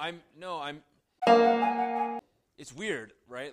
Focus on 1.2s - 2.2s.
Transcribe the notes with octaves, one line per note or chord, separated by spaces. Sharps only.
F#5
A#3 F5
F#5
G#5
F#5
G#5